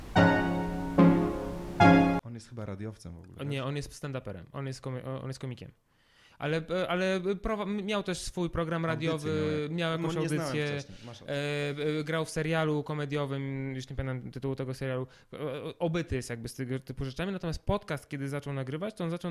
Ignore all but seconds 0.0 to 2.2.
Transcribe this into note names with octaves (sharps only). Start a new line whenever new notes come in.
G#2 F3 G#3 C#4 F#5 A#5
G#2 F3 G#3 C#4
G#2 F3 G#3 C#4 F5 G#5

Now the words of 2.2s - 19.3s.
On jest chyba radiowcem w ogóle. Nie, on jest stand-uperem, on jest, komi- on jest komikiem. Ale, e, ale miał też swój program radiowy, Audycje miał jakąś No, audycję. E, e, grał w serialu komediowym, już nie pamiętam tytułu tego serialu, e, obyty jest jakby z tego typu rzeczami, natomiast podcast, kiedy zaczął nagrywać, to on zaczął